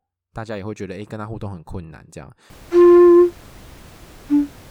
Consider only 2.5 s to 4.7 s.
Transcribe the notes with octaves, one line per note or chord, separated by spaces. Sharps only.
F4
D4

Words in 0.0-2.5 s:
大家也会觉得，诶，跟他互动很困难，这样。